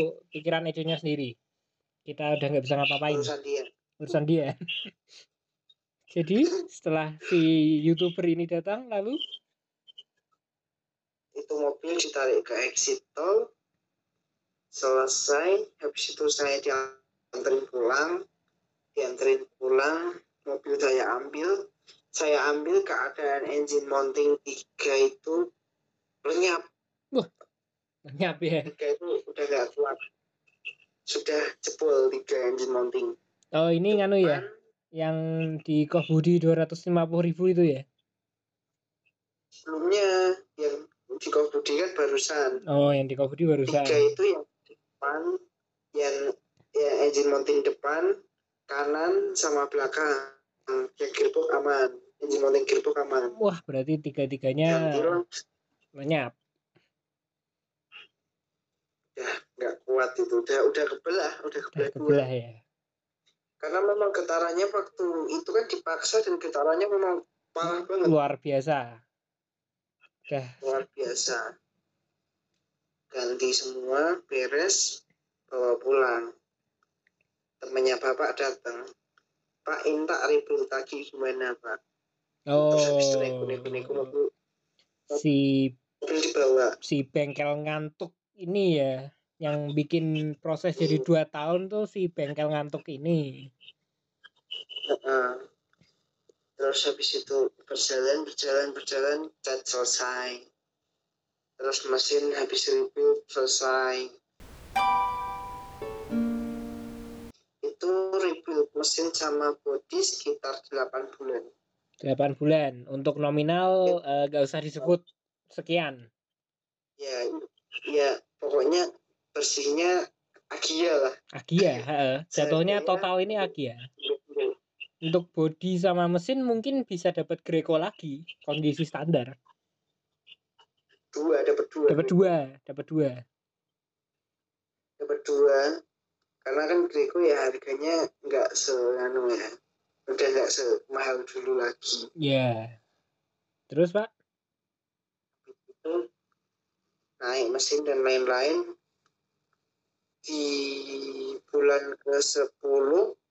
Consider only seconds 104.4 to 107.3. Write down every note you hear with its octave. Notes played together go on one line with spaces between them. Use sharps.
B3 G5 B5 D6
A4 C#5
A#3 D4